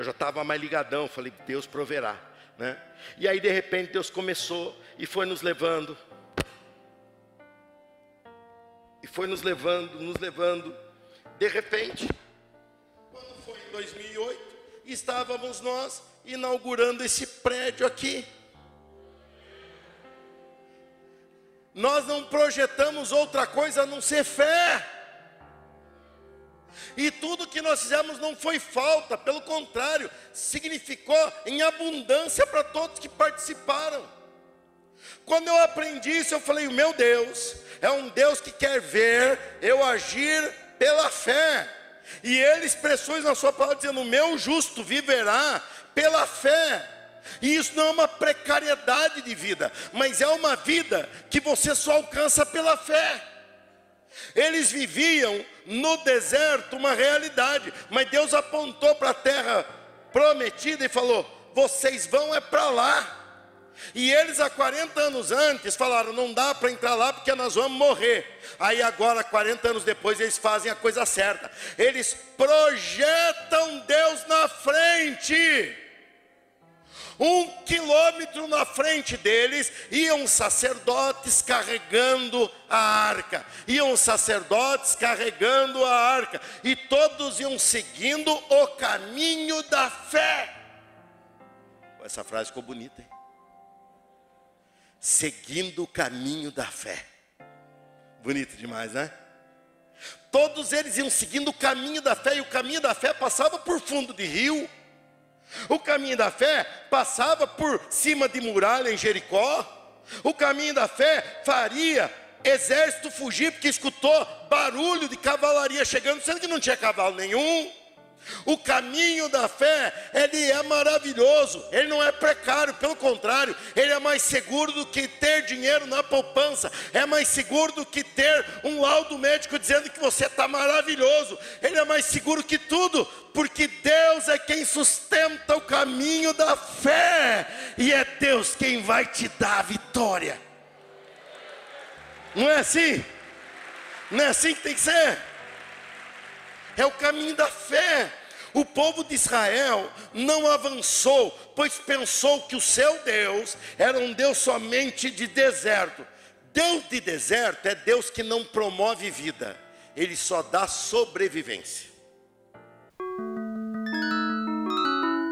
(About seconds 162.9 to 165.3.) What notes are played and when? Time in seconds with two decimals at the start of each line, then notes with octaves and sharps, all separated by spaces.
163.00 F#4
163.18 A3
163.37 A3
163.56 A3
163.74 A3
163.86 A6
163.93 D#4 G#6
164.02 F#6
164.11 A3 E6
164.30 A3
164.47 D#4
164.66 F#4 D#6
164.77 E6
164.85 C#4 F#6
165.03 E4